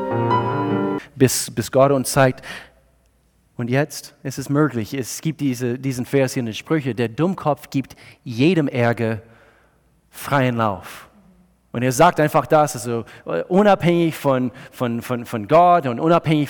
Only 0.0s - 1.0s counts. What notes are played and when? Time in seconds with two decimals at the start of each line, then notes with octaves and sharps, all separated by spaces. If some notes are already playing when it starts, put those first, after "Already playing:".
Already playing: G3 C4 A#5
0.11 A#2
0.30 G3 B5
0.51 D3
0.70 G3